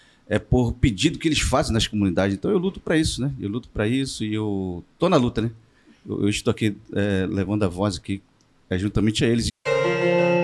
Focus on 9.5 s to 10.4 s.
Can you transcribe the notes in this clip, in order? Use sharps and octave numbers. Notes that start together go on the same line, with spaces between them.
C#3 A#4 C5
F3
F3
C#3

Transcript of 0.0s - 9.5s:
é por pedido que eles fazem nas comunidades. Então eu luto para isso, né? Eu luto para isso e eu tô na luta, né? Eu, eu estou aqui é, levando a voz aqui é, juntamente a eles.